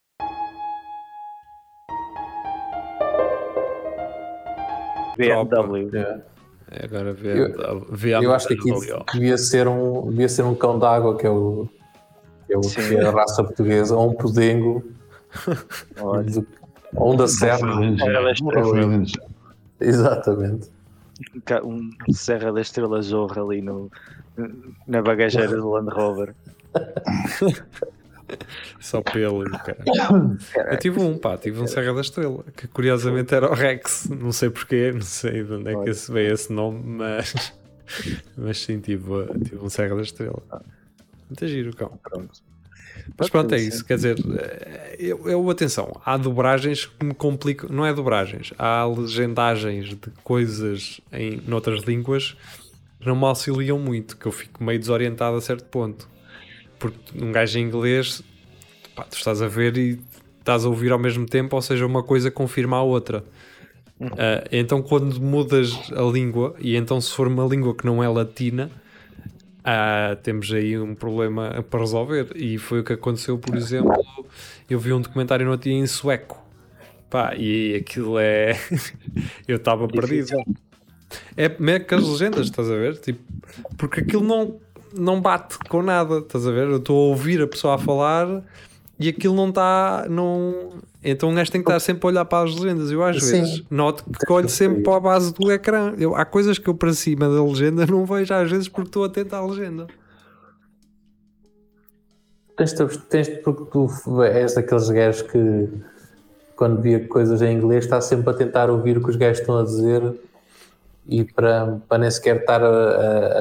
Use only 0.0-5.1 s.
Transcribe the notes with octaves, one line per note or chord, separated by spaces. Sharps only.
G#5
A#5
G#5
G5
F5
D5
D5
C5
C5
D#5
F5
F5
G5
G#5
G#5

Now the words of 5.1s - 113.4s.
tropa. BMW. É. É, Agora vê, eu acho que aqui devia ser um, devia ser um cão d'água, que é o que é, o, Sim. que é a raça portuguesa, ou um de- ou um da Serra. Exatamente. um Serra da Estrela Zorra ali no, na bagageira do Land Rover. Só pelo, cara. Eu tive um, pá, tive um Serra da Estrela, que curiosamente era o Rex, não sei porquê, não sei de onde é que esse, veio esse nome, mas, mas sim, tive, tive um Serra da Estrela. Muito giro, cão. Pronto. Mas pronto, é isso, quer dizer, eh, eu, eu atenção, há dobragens que me complicam, não é dobragens, há legendagens de coisas em noutras línguas que não me auxiliam muito, que eu fico meio desorientado a certo ponto. Porque um gajo em inglês, pá, tu estás a ver e estás a ouvir ao mesmo tempo, ou seja, uma coisa confirma a outra. Ah, então quando mudas a língua, e então se for uma língua que não é latina, ah, temos aí um problema para resolver. E foi o que aconteceu, por exemplo, eu vi um documentário no outro dia em sueco. Pá, e aquilo é. eu estava perdido. É meio que as legendas, estás a ver? Tipo, porque aquilo não, não bate com nada, estás a ver? Eu estou a ouvir a pessoa a falar e aquilo não está. Não... Então um gajo tem que estar sempre a olhar para as legendas. Eu às Sim. vezes noto que olho sempre para a base do ecrã. Eu, há coisas que eu para cima da legenda não vejo às vezes porque estou atento à legenda. Tens, tens, porque tu és daqueles gajos que quando via coisas em inglês está sempre a tentar ouvir o que os gajos estão a dizer e para, para nem sequer estar a, a-